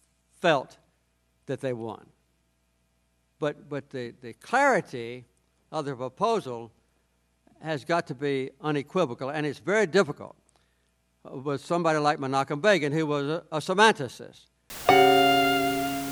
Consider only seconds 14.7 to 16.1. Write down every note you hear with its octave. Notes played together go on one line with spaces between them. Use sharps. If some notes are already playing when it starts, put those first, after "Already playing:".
C#3 G4 F5 F#5